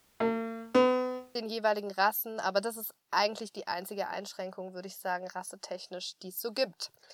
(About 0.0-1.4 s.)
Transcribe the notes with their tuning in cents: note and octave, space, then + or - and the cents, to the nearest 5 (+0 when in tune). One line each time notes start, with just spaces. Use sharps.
A#3 -45
B3 +40